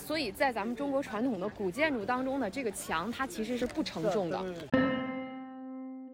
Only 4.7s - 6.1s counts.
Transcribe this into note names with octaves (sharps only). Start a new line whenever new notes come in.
C4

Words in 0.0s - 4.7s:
所以在咱们中国传统的古建筑当中呢，这个墙它其实是不承重的，